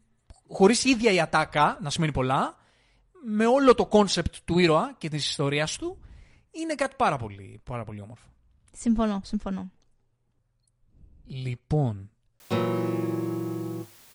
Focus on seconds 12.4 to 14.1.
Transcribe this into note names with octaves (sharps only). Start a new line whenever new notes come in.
A#2 E3 F#3